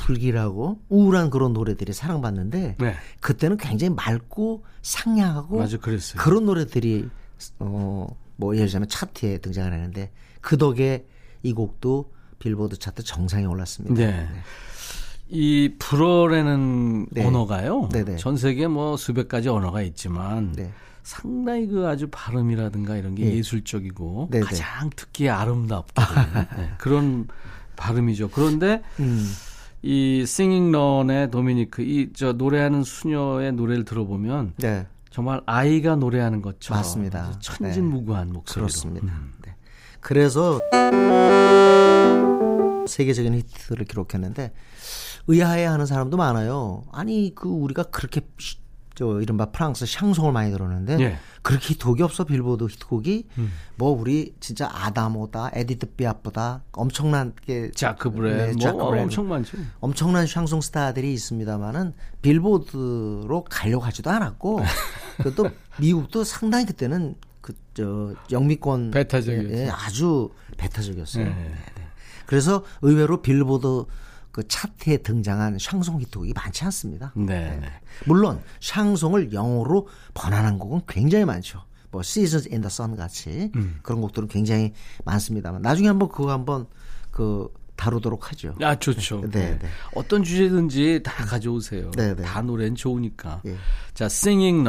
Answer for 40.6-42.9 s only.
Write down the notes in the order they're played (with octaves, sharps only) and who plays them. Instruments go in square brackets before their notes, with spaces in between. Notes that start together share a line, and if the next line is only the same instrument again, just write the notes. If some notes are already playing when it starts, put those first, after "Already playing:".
Already playing: [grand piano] D5
[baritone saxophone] B3 [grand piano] F#4
[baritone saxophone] G3 [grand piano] B3
[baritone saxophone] F#3 [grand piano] B4
[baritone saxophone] G3 [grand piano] B3
[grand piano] G4
C#5
E4
B3
G4
A3
G4